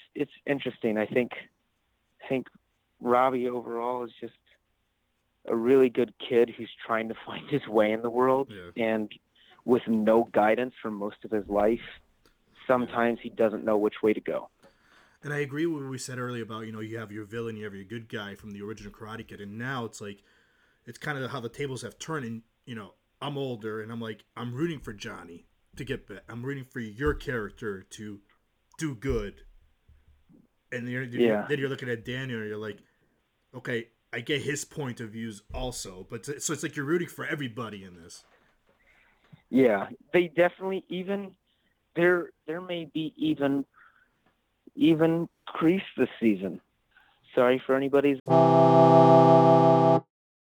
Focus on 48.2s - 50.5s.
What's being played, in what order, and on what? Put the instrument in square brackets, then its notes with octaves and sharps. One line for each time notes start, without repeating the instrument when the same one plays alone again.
[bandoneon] C3 E3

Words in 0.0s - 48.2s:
it's interesting. I think I think Robby overall is just a really good kid who's trying to find his way in the world Yeah. and with no guidance for most of his life. Sometimes he doesn't know which way to go. And I agree with what we said earlier about, you know, you have your villain, you have your good guy from the original Karate Kid, and now it's like, it's kind of how the tables have turned. And you know, I'm older, and I'm like, I'm rooting for Johnny to get back. I'm rooting for your character to do good. And you're, you're- Yeah. then you're looking at Daniel, and you're like, okay, I get his point of views also, but so it's like you're rooting for everybody in this. Yeah, they definitely even there there may be even even Kreese this season. Sorry for anybody's